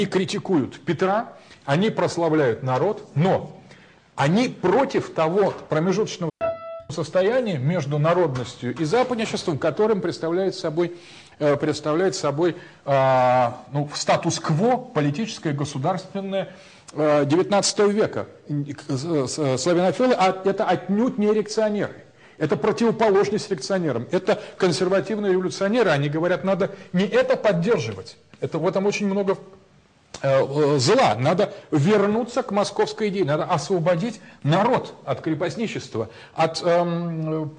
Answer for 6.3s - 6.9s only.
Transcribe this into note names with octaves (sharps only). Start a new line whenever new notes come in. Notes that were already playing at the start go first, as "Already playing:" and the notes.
E5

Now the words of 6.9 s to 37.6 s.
состояния между народностью и западничеством, которым представляет собой представляет собой э, ну, статус-кво политическое, государственное XIX э, века. Славянофилы а это отнюдь не реакционеры. Это противоположность реакционерам. Это консервативные революционеры. Они говорят, надо не это поддерживать. Это в этом очень много Э, зла. Надо вернуться к московской идее, надо освободить народ от крепостничества, от эм,